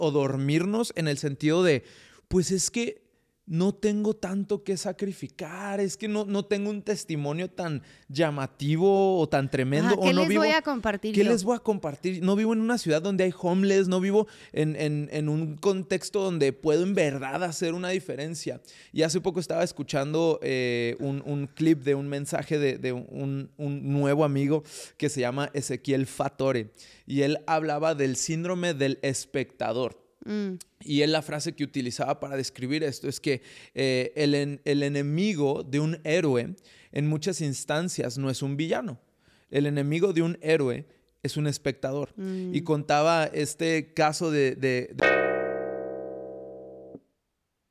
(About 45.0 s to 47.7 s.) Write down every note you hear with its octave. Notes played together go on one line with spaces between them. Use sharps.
C2 D#4 F#4 G#5